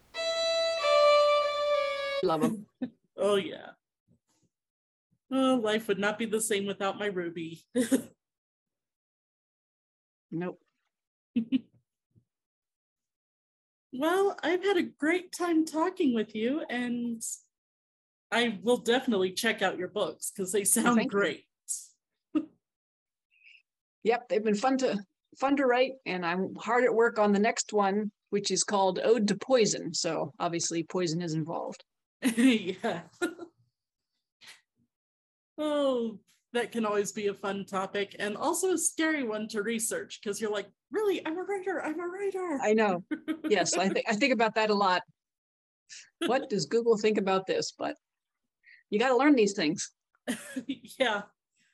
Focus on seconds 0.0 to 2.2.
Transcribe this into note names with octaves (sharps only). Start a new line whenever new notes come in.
E5
D5
D5
C#5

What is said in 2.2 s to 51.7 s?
love them. oh, yeah. Oh, life would not be the same without my Ruby. nope. well, I've had a great time talking with you, and I will definitely check out your books because they sound Thank great. You yep, they've been fun to fun to write, and I'm hard at work on the next one, which is called Ode to Poison. So obviously, poison is involved. yeah. oh, that can always be a fun topic and also a scary one to research because you're like, really, I'm a writer. I'm a writer. I know. Yes, I think I think about that a lot. What does Google think about this? But you got to learn these things. yeah.